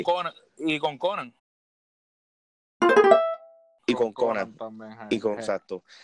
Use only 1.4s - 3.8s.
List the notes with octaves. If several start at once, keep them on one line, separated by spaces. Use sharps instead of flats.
F4
C5
G#4
G4
E5